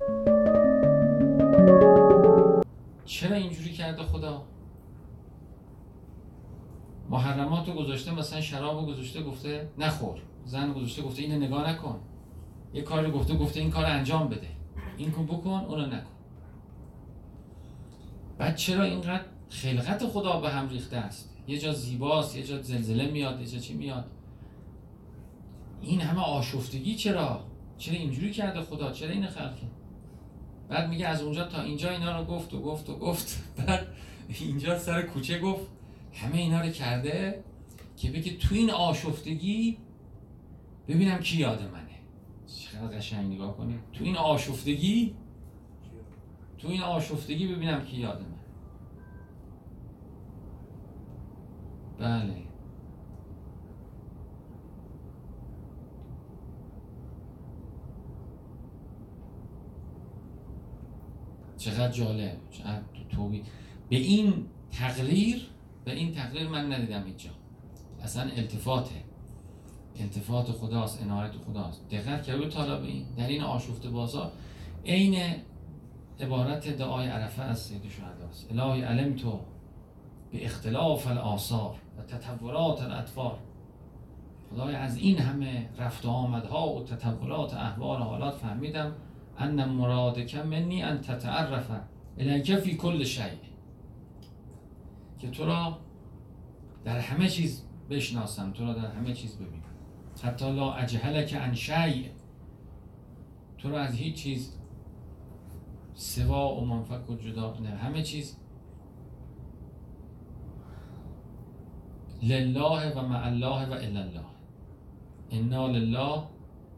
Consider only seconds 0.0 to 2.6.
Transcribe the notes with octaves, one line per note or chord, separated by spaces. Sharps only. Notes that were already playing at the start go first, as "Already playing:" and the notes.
Already playing: C#5
A3
A3 D5
A3 D#5
D5
C4
D3 D5
A#3
C#4
C#4 D#5
F#3 D5
C#5
F#3 G#4
D3 G#4
F3 G4
A4
C#4 G4